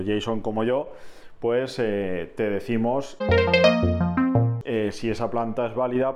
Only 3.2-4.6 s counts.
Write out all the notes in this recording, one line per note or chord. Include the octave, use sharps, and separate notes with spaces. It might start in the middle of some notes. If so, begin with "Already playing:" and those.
Already playing: G#3 C5
F2 A#4
C5
F3
C5
A#3 D#5
F2
F3
C4
A#2